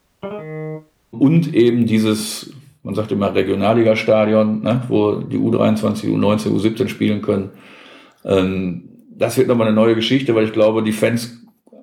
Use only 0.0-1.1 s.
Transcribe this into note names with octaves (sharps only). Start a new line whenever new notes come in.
G3
G#3
D#3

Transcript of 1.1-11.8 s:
und eben dieses man sagt immer Regionalliga-Stadion, ne, wo die U23, U19, U17 spielen können. Ähm, das wird nochmal eine neue Geschichte, weil ich glaube, die Fans